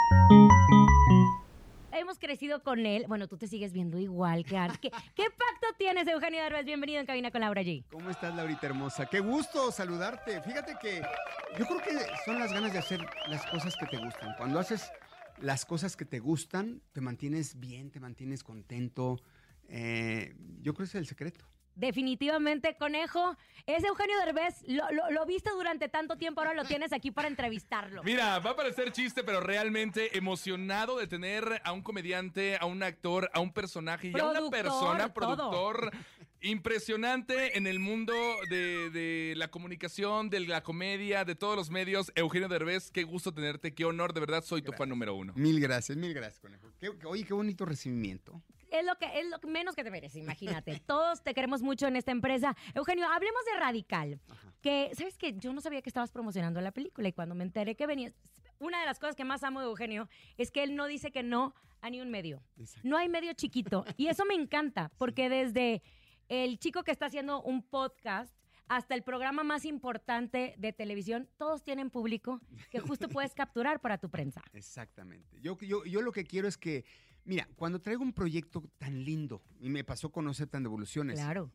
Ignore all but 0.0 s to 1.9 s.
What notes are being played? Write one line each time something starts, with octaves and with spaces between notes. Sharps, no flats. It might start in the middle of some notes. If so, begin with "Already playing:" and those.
Already playing: A#5
F#2
C#3 G#3
F#2 B5
C#3 G#3
C#2 B5
B2 F#3